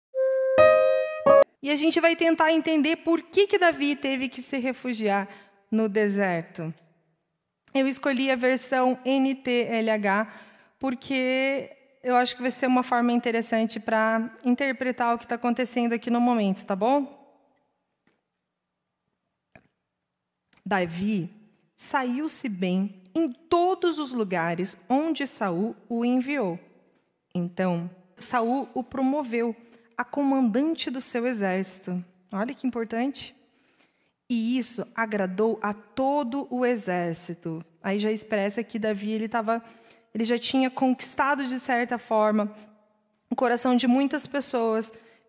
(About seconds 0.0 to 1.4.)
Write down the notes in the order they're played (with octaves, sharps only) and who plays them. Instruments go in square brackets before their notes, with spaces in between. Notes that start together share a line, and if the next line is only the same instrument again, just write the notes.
[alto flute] C5
[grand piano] D#5
[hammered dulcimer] C#5 D#5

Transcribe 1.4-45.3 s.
E a gente vai tentar entender por que, que Davi teve que se refugiar no deserto. Eu escolhi a versão NTLH porque eu acho que vai ser uma forma interessante para interpretar o que está acontecendo aqui no momento, tá bom? Davi saiu-se bem em todos os lugares onde Saul o enviou. Então, Saul o promoveu a comandante do seu exército. Olha que importante. E isso agradou a todo o exército. Aí já expressa que Davi ele estava, ele já tinha conquistado de certa forma o coração de muitas pessoas,